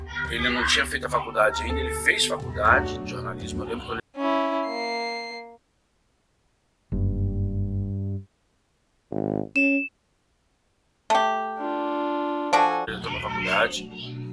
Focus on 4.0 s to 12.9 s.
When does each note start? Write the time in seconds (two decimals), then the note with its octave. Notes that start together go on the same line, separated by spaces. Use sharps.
4.17 C#4 E4
4.67 A#3 C7
6.92 F#1 G2
9.11 G#1
9.56 C#4 E7
11.10 A3 G4
11.58 D4 F4
12.53 F3 D4 F#4 A4 G#5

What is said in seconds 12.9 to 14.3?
ele entrou na faculdade.